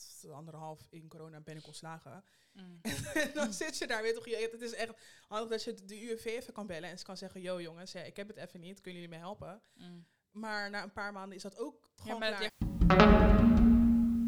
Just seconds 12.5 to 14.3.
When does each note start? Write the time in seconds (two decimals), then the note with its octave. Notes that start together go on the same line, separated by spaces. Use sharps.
12.61 F#3
12.81 F3
12.90 F#3
13.00 G#3
13.09 F#3
13.20 F#3
13.29 G#3
13.39 A#3
13.57 A#3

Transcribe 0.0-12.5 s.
anderhalf in corona ben ik ontslagen. Mm. en dan zit je daar, weet toch, je, het is echt handig dat je de UWV even kan bellen en ze kan zeggen, yo jongens, ja, ik heb het even niet, kunnen jullie me helpen? Mm. Maar na een paar maanden is dat ook gewoon maar dat klaar.